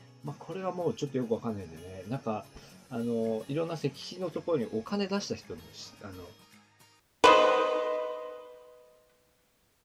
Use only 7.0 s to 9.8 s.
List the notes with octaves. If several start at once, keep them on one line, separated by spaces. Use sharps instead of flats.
B4 C5 D#5